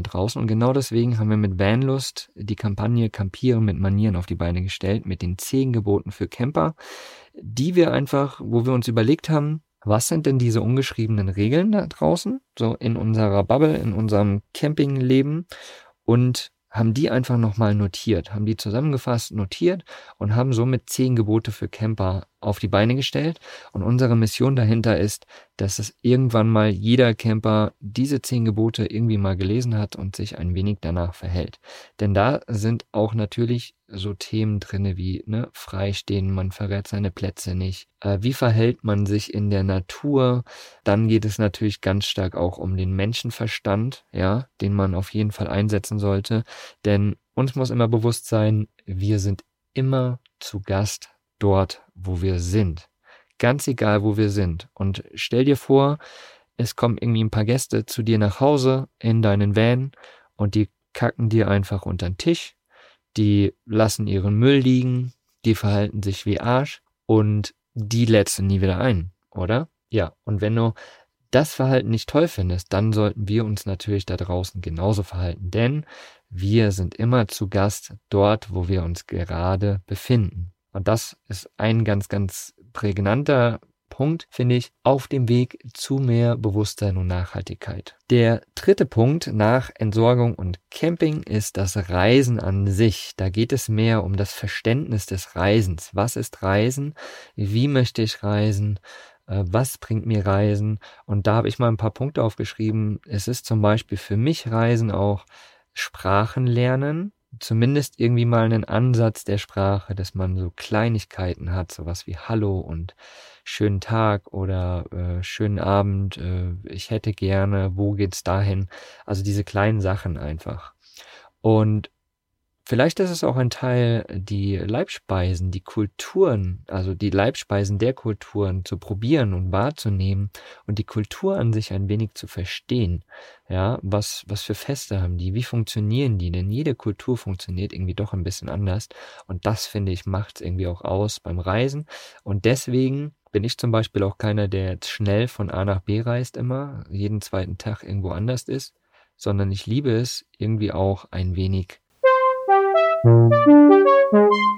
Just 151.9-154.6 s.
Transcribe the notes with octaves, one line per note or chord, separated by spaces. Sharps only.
C5
G4
E5
A#2
D5
D4
G4
C#5
G#3
C6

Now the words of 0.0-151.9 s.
draußen. Und genau deswegen haben wir mit Vanlust die Kampagne Campieren mit Manieren auf die Beine gestellt, mit den zehn Geboten für Camper, die wir einfach, wo wir uns überlegt haben, was sind denn diese ungeschriebenen Regeln da draußen, so in unserer Bubble, in unserem Campingleben und haben die einfach nochmal notiert, haben die zusammengefasst, notiert und haben somit zehn Gebote für Camper auf die Beine gestellt. Und unsere Mission dahinter ist, dass es irgendwann mal jeder Camper diese zehn Gebote irgendwie mal gelesen hat und sich ein wenig danach verhält. Denn da sind auch natürlich so Themen drinne wie ne, freistehen, man verrät seine Plätze nicht. Äh, wie verhält man sich in der Natur? Dann geht es natürlich ganz stark auch um den Menschenverstand, ja, den man auf jeden Fall einsetzen sollte. Denn uns muss immer bewusst sein, wir sind immer zu Gast dort, wo wir sind. Ganz egal, wo wir sind. Und stell dir vor, es kommen irgendwie ein paar Gäste zu dir nach Hause in deinen Van und die kacken dir einfach unter den Tisch die lassen ihren Müll liegen, die verhalten sich wie Arsch und die lädst du nie wieder ein, oder? Ja, und wenn du das Verhalten nicht toll findest, dann sollten wir uns natürlich da draußen genauso verhalten, denn wir sind immer zu Gast dort, wo wir uns gerade befinden. Und das ist ein ganz, ganz prägnanter Punkt, finde ich, auf dem Weg zu mehr Bewusstsein und Nachhaltigkeit. Der dritte Punkt nach Entsorgung und Camping ist das Reisen an sich. Da geht es mehr um das Verständnis des Reisens. Was ist Reisen? Wie möchte ich reisen? Äh, was bringt mir Reisen? Und da habe ich mal ein paar Punkte aufgeschrieben. Es ist zum Beispiel für mich Reisen auch Sprachen lernen, zumindest irgendwie mal einen Ansatz der Sprache, dass man so Kleinigkeiten hat, sowas wie Hallo und schönen Tag oder äh, schönen Abend, äh, ich hätte gerne, wo geht's dahin? Also diese kleinen Sachen einfach. Und Vielleicht ist es auch ein Teil, die Leibspeisen, die Kulturen, also die Leibspeisen der Kulturen zu probieren und wahrzunehmen und die Kultur an sich ein wenig zu verstehen. Ja, was, was für Feste haben die? Wie funktionieren die? Denn jede Kultur funktioniert irgendwie doch ein bisschen anders. Und das finde ich macht es irgendwie auch aus beim Reisen. Und deswegen bin ich zum Beispiel auch keiner, der jetzt schnell von A nach B reist immer, jeden zweiten Tag irgendwo anders ist, sondern ich liebe es irgendwie auch ein wenig